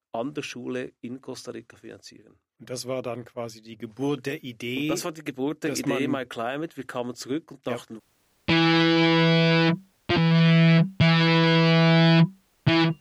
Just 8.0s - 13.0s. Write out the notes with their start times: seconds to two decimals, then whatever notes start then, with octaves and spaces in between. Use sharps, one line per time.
8.49 E3
10.10 F3
10.17 E3
11.01 E3
12.68 E3